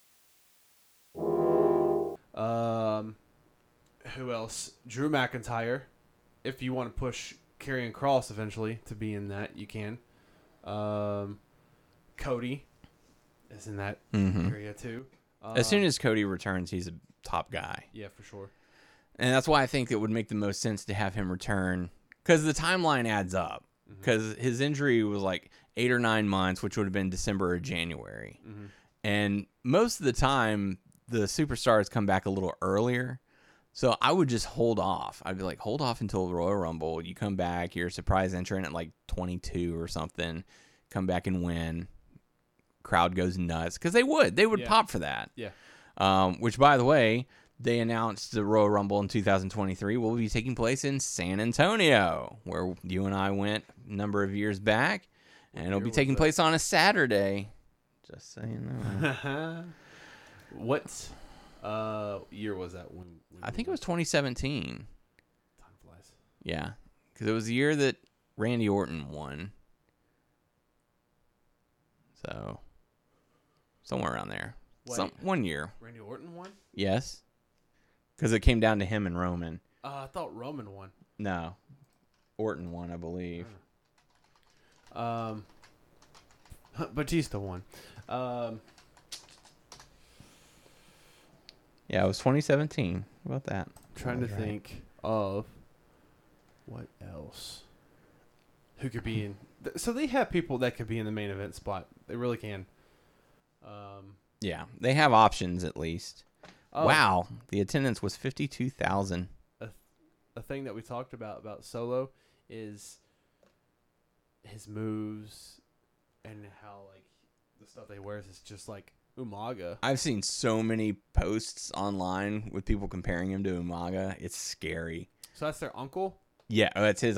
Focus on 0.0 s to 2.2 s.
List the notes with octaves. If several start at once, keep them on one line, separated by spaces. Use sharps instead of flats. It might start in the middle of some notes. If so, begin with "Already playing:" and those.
E2 D#3 E3 G#3 F4 G4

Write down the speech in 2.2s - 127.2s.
Um, who else? Drew McIntyre. If you want to push Karrion Kross eventually to be in that, you can. Um, Cody is in that Mhm. area too. Um, As soon as Cody returns, he's a top guy. yeah, for sure. And that's why I think it would make the most sense to have him return because the timeline adds up. Because his injury was like eight or nine months, which would have been December or January. And most of the time, the superstars come back a little earlier. So I would just hold off. I'd be like, hold off until Royal Rumble. You come back, you're a surprise entrant at like 22 or something. Come back and win. Crowd goes nuts because they would. They would Yeah. pop for that. Yeah. Um, which, by the way, they announced the Royal Rumble in 2023 will be taking place in San Antonio, where you and I went a number of years back, and it'll be taking place on a Saturday. Just saying. What uh, year was that? When, when I think it was 2017. Time flies. Yeah, because it was the year that Randy Orton won. So, somewhere around there. Some one year, Randy Orton won. yes, because it came down to him and Roman. Uh, I thought Roman won. No, Orton won, I believe. Um, Batista won. Um, Yeah, it was 2017. How about that? I'm trying to right. think of what else. Who could be in? th- So they have people that could be in the main event spot. They really can. Um, Yeah, they have options at least. oh, Wow, the attendance was 52,000. a a thing that we talked about about Solo is his moves and how like the stuff they wears is just like Umaga. I've seen so many posts online with people comparing him to Umaga. It's scary. So that's their uncle. Yeah, oh, that's his